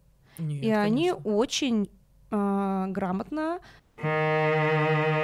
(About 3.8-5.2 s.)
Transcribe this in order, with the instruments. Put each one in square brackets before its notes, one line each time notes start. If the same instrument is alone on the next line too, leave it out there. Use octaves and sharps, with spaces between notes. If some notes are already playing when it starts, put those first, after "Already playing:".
[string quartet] D#3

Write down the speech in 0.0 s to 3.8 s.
Нет, И они конечно. очень э, грамотно